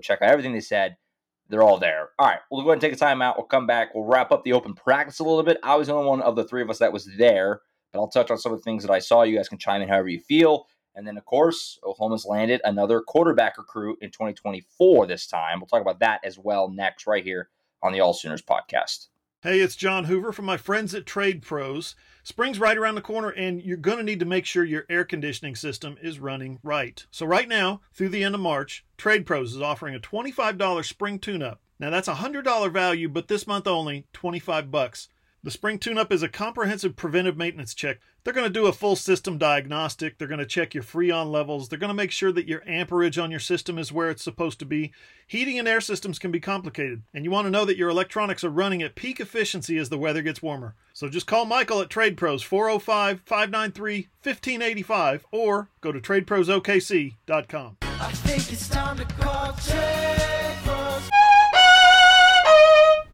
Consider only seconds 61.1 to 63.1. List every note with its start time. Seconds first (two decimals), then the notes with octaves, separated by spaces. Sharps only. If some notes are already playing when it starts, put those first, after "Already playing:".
Already playing: G#5
61.54 F#5
62.45 D#5